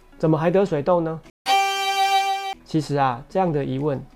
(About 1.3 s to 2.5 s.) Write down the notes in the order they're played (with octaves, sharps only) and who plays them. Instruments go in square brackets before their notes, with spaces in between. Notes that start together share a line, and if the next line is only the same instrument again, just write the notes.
[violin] G4 G5